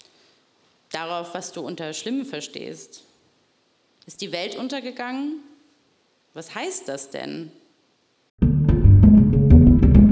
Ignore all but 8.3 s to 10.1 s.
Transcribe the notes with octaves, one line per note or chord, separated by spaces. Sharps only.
D3
F4
G2
G#3
C#3
C#3
E2
E4
C2
G#3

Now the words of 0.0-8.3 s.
Darauf, was du unter schlimm verstehst. Ist die Welt untergegangen? Was heißt das denn?